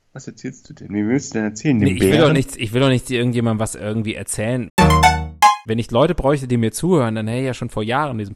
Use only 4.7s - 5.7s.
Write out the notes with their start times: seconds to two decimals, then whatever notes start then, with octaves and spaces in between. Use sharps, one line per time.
4.78 D#2 D#3 F#3 A5
4.90 C6
5.03 F#5 A5
5.42 G#5 C6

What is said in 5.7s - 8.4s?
Wenn ich Leute bräuchte, die mir zuhören, dann hätte ich ja schon vor Jahren diesen